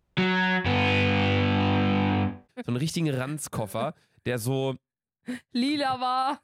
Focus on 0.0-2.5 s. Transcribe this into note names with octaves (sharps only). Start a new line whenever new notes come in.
F#3
G2 B3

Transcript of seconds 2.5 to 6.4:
So einen richtigen Ranzkoffer, der so, Lila war.